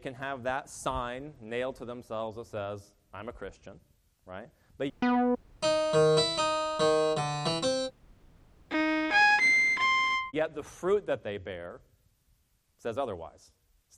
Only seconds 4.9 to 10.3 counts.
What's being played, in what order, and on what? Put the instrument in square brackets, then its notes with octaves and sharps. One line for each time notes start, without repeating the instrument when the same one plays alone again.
[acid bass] B3
[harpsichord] D#4
D#3
E4
D#4
D#3
D3
E3
C4
[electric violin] D#4
G#5
C7
C6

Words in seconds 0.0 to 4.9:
can have that sign nailed to themselves that says, I'm a Christian, right? But